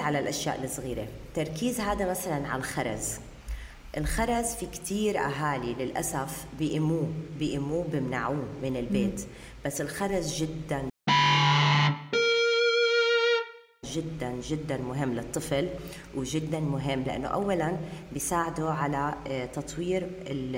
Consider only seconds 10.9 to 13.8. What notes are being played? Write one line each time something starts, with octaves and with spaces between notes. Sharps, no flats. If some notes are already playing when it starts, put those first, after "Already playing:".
D3 B5
A#4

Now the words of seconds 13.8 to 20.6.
جدا جدا مهم للطفل وجدا مهم لأنه أولا بيساعده على آه، تطوير